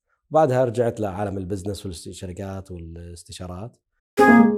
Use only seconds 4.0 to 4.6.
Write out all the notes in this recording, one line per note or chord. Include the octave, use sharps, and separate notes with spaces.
C4 G#4
A#3
G#3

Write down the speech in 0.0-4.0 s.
بعدها رجعت لعالم البزنس والشركات والاستشارات.